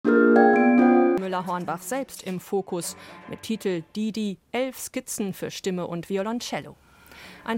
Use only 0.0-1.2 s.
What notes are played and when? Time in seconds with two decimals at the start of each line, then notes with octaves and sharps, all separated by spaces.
0.05 A#3 D4 F4 G#4 A#4 F6
0.36 D5 F5 G5 G#6
0.53 B3 D7
0.78 C#4 F4 C5 F#5